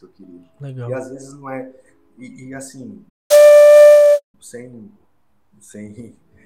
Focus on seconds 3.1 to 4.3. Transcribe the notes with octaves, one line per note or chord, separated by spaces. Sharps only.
D5